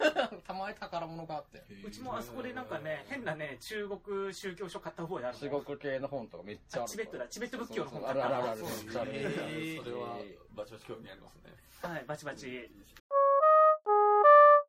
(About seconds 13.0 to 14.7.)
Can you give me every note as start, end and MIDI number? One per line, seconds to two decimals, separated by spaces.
13.12 13.41 73
13.41 13.71 75
13.87 14.21 68
14.23 14.56 74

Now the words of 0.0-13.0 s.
たまに宝物があって。うちもあそこでなんかね、変なね、中国宗教書買った方である中国系の本とかめっちゃある。あチベットだチベット仏教の本そうそうそうあるあるある。それは、バチバチ興味ありますね。はい、バチバチ。